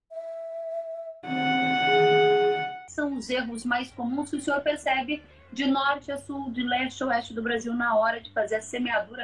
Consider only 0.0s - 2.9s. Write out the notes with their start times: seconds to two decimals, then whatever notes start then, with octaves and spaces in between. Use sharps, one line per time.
0.12 E5
1.28 C4 F#5
1.86 G#4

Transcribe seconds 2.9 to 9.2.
são os erros mais comuns que o senhor percebe de norte a sul, de leste a oeste do Brasil na hora de fazer a semeadura